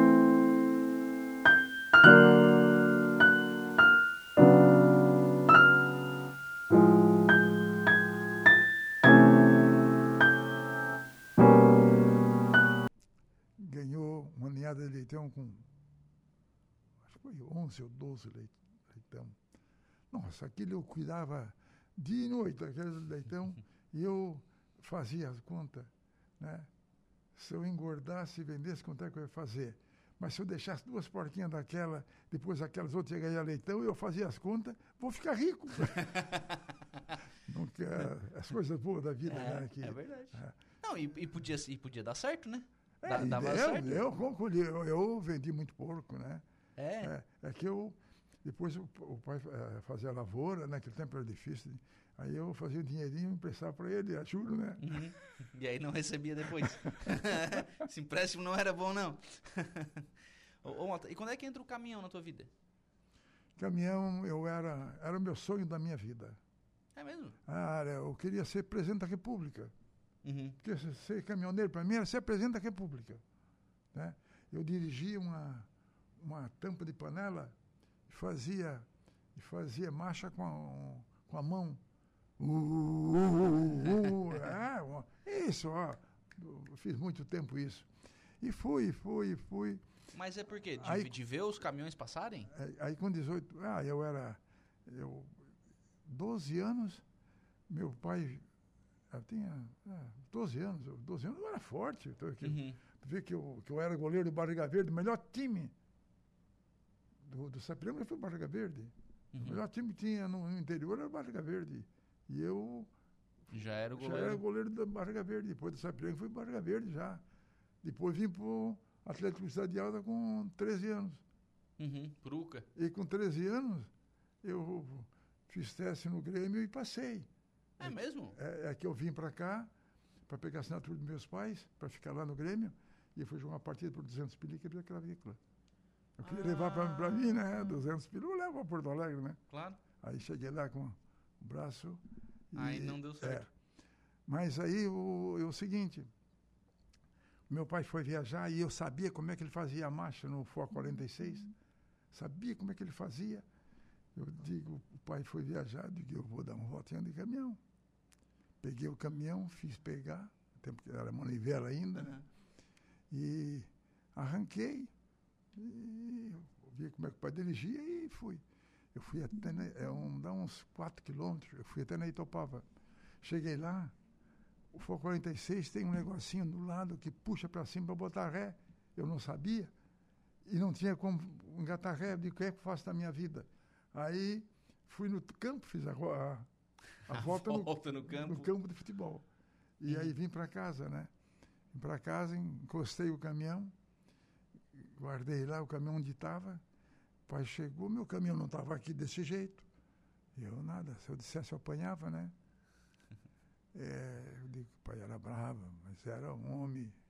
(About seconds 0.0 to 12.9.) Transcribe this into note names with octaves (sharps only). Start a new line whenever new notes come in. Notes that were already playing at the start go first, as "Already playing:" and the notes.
Already playing: E3 A3 C4
G6
F6
D3 F#3 A#3 D4 F#6
F#6
F6
C#3 F#3 B3 D4
E6
F6
A2 F3 G#3
G6
G#6
A6
C3 E3 A3 C#4 G#6
G6
B2 G3 A#3 C#4
F#6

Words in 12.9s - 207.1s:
ganhou uma ninhada de leitão com, acho que foi 11 ou 12 leit- leitão. Nossa, aquilo eu cuidava dia e noite, aquele leitão, e eu fazia as contas, né? Se eu engordasse e vendesse, quanto é que eu ia fazer? Mas se eu deixasse duas porquinhas daquela, depois aquelas outras iam ganhar leitão, eu fazia as contas, vou ficar rico. Nunca, as coisas boas da vida, É, né? Que, é verdade. é. Não, e, e podia, e podia dar certo, né? É, Da- dava eu, certo. eu, colhi, eu, eu vendi muito porco, né? É. É, é que eu. Depois o, o pai eh, fazia lavoura, né? naquele tempo era difícil. Aí eu fazia o dinheirinho, emprestava para ele, a juro, né? Uhum. E aí não recebia depois. Esse empréstimo não era bom, não. Ô, ô, e quando é que entra o caminhão na tua vida? Caminhão, eu era. Era o meu sonho da minha vida. É mesmo? Ah, eu queria ser presidente da República. Uhum. Porque ser- caminhoneiro para mim era ser presidente da República. Né? Eu dirigia uma, uma tampa de panela fazia, e fazia marcha com a, com a mão. Uh, uh, uh, é, isso, ó. Fiz muito tempo isso. E fui, fui, fui. Mas é por quê? De, Aí- de ver os caminhões passarem? Aí, aí com 18, ah, eu era, eu, 12 anos, meu pai, eu tinha ah, 12 anos, eu- 12 anos eu era forte, então, que, Uhum. ver que eu, que eu era goleiro do Barriga Verde, o melhor time do, do Sapiranga foi o Barriga Verde. O Uhum. melhor time que tinha no, interior era o Barriga Verde. E eu Já era o já goleiro. era goleiro do Barriga Verde. Depois do Sapiranga fui Barriga Verde já. Depois vim para o Atlético Cidade de Alta com 13 anos. Uhum. Pruca. E com 13 anos, eu fiz teste no Grêmio e passei. É mesmo? É, é que eu vim para cá, para pegar a assinatura dos meus pais, para ficar lá no Grêmio, e fui jogar uma partida por 200 pila e quebrei a clavícula. Eu queria Ah. levar para mim, né? 200 pila, eu levo para Porto Alegre, né? Claro. Aí cheguei lá com o braço. e- Aí não deu certo. é. Mas aí o, é o seguinte, Meu pai foi viajar e eu sabia como é que ele fazia a marcha no Ford 46. Sabia como é que ele fazia. Eu digo, o pai foi viajar, digo, eu vou dar uma voltinha de caminhão. Peguei o caminhão, fiz pegar, tempo que era manivela ainda, né? E arranquei, e vi como é que o pai dirigia e fui. Eu fui até, é um, dá uns 4 quilômetros, eu fui até na Itopava. Cheguei lá, o For 46 tem um negocinho do lado que puxa para cima para botar ré. Eu não sabia. E não tinha como engatar ré. Eu digo, o que é que eu faço da minha vida? Aí fui no campo, fiz a, a, a volta, volta no, no, campo. no campo de futebol. E uhum. aí vim para casa, né? Vim para casa, encostei o caminhão, guardei lá o caminhão onde estava. O pai chegou, meu caminhão não estava aqui desse jeito. Eu nada, se eu dissesse eu apanhava, né? É, eu digo que o pai era bravo, mas era um homem